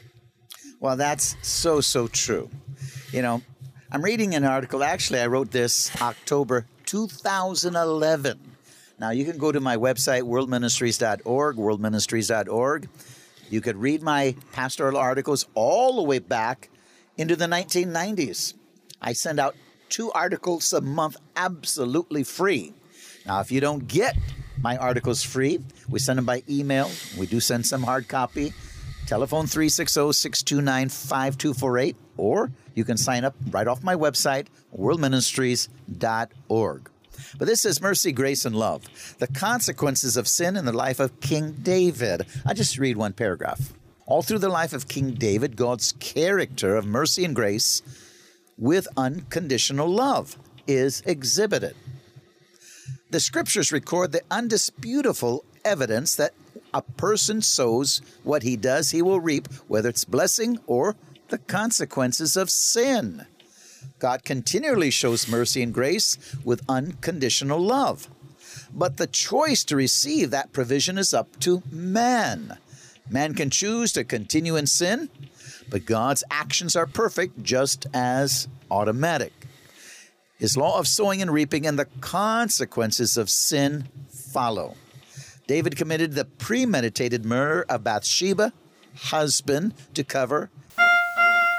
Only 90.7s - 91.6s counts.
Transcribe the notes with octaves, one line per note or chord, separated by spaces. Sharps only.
F5
F5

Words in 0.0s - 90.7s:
Well, that's so, so true. You know, I'm reading an article. Actually, I wrote this October 2011. Now, you can go to my website, worldministries.org, worldministries.org. You could read my pastoral articles all the way back into the 1990s. I send out two articles a month absolutely free. Now, if you don't get my articles free, we send them by email. We do send some hard copy. Telephone 360 629 5248, or you can sign up right off my website, worldministries.org. But this is mercy, grace, and love. The consequences of sin in the life of King David. I just read one paragraph. All through the life of King David, God's character of mercy and grace with unconditional love is exhibited. The scriptures record the undisputable evidence that a person sows what he does, he will reap, whether it's blessing or the consequences of sin. God continually shows mercy and grace with unconditional love. But the choice to receive that provision is up to man. Man can choose to continue in sin, but God's actions are perfect just as automatic. His law of sowing and reaping and the consequences of sin follow. David committed the premeditated murder of Bathsheba, husband, to cover